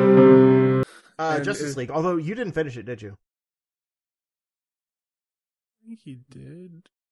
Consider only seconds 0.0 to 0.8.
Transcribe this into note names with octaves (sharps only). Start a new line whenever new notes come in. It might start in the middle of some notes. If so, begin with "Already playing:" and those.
Already playing: C3 G3 C4
C3